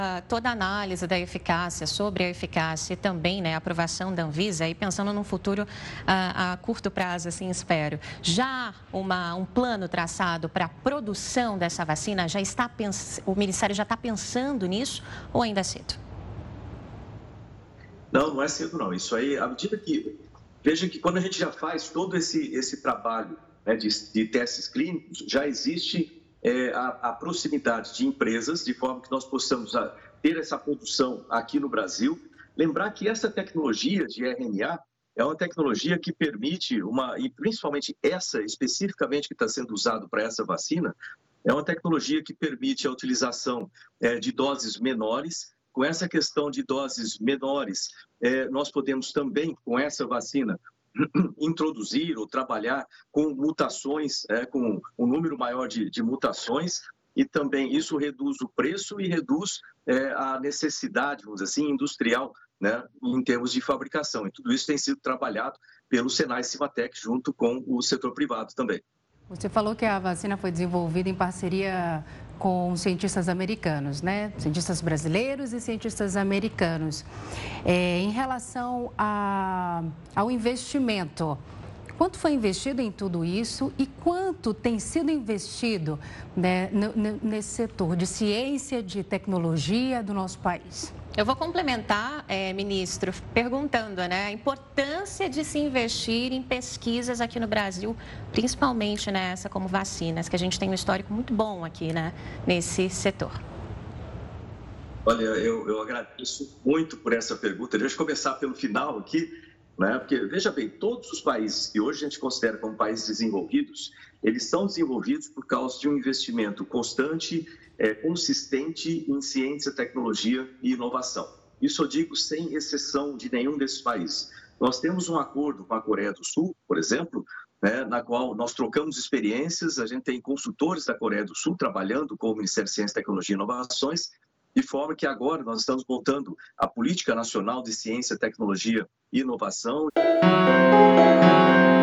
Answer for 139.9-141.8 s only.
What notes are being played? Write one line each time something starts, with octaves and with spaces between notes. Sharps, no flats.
E4
F#3
C4
G#4
E4
F#3
C4